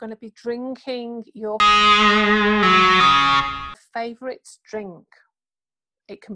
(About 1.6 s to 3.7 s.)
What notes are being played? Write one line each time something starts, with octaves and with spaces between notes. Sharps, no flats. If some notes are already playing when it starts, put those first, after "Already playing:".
Already playing: G#3
F#3
C#3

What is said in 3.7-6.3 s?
favorite drink. It can